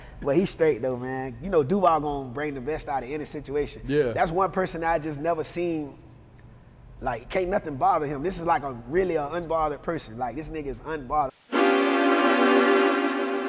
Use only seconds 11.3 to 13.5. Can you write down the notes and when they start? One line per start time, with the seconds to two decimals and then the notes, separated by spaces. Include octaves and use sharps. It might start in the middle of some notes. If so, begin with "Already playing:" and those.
11.52 B3 C#4 D4 F4 G4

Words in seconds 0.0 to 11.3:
but he's straight though, man. You know, Duval gonna bring the best out of any situation. Yeah. That's one person I just never seen like can't nothing bother him. This is like a really a unbothered person. Like this nigga is unbothered.